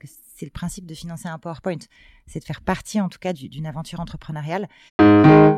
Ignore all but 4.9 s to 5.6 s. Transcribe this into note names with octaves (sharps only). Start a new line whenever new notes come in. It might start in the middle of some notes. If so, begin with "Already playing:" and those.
G#2
D#3 G#3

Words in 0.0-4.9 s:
que c'est le principe de financer un PowerPoint, c'est de faire partie en tout cas d'une aventure entrepreneuriale,